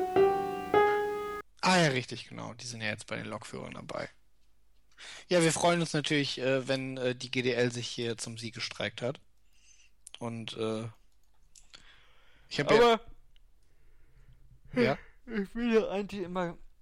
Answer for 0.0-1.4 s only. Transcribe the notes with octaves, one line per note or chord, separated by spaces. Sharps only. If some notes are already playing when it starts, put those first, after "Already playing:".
Already playing: F#4
G4
G#4